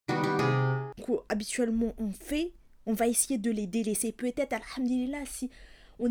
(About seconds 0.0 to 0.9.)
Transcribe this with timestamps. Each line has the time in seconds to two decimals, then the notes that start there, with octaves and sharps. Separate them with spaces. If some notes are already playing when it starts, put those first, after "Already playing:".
0.08 D#3 G3 B3 F#4
0.24 G4
0.39 C3 G#4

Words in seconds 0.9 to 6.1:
qu'habituellement on fait, on va essayer de les délaisser. Peut-être, alhamdulillah, si on